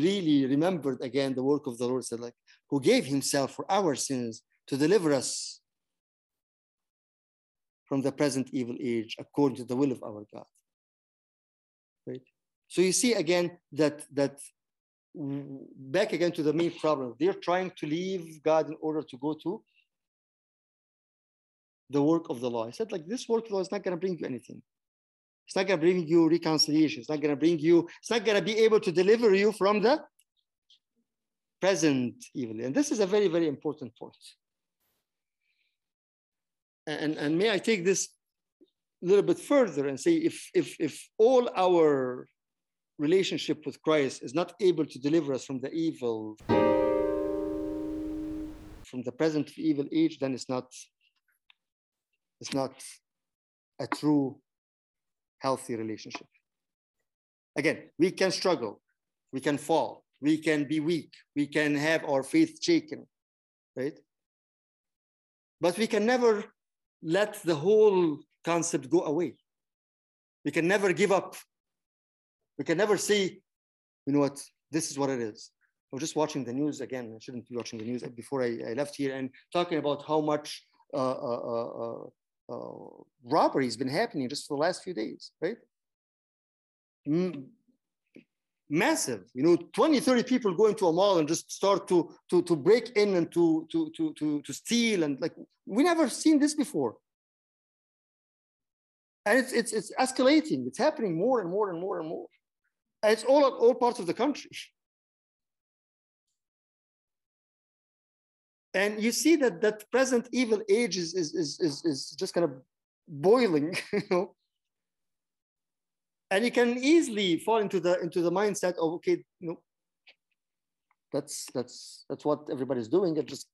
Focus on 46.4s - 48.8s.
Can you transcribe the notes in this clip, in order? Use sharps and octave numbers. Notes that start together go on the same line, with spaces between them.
D#4 G4 G#4 B4 C5 D5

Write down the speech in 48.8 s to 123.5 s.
from the present evil age, then it's not, it's not a true healthy relationship. Again, we can struggle, we can fall, we can be weak, we can have our faith shaken, right? But we can never let the whole concept go away. We can never give up. We can never say, you know what, this is what it is. I was just watching the news again. I shouldn't be watching the news before I, I left here and talking about how much uh, uh, uh, uh, uh robbery has been happening just for the last few days, right? Mm, massive, you know, 20, 30 people go into a mall and just start to, to, to break in and to, to, to, to, to steal. And like, we never seen this before and it's, it's, it's escalating. It's happening more and more and more and more. And it's all all parts of the country. And you see that that present evil age is, is, is, is, is just kind of boiling, you know. And you can easily fall into the into the mindset of okay, you know, that's that's that's what everybody's doing. And just